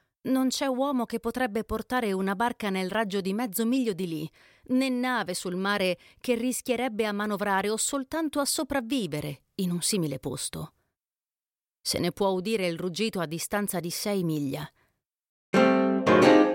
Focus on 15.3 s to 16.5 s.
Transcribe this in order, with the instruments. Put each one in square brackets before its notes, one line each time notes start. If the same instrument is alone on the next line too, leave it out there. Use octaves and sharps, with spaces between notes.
[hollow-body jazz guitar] G3 A3 C4
F#2 A2 D#3 F3 G#3
F3 G#3 C4 D4 D#4 G4